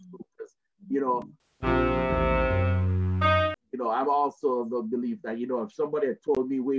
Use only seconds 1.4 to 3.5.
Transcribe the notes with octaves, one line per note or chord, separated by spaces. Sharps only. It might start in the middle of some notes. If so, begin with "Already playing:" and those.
A#1 C3 F3
A1 D#2
F#2
D#4